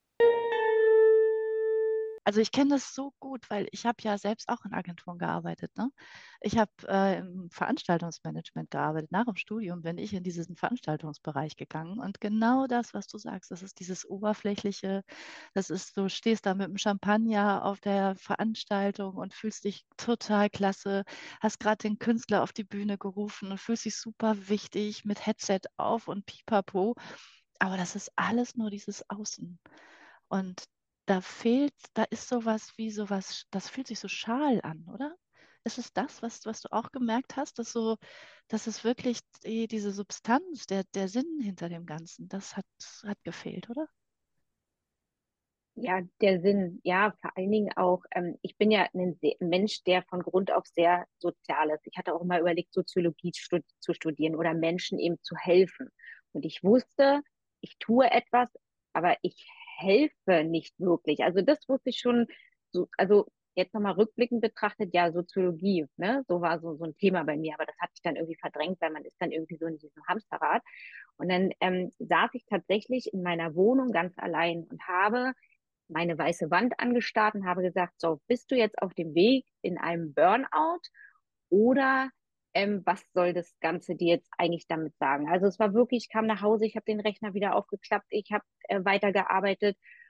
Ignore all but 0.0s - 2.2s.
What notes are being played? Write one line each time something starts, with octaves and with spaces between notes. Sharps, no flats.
A#4
A4